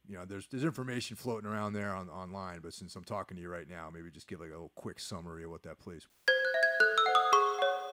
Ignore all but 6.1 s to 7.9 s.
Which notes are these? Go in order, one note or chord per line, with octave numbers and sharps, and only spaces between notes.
C5 G#6
F#6
E5
G#6
A4 F#6
E6
C5 D#5 F#5
D#6
G#4 C#6
C#5 F#5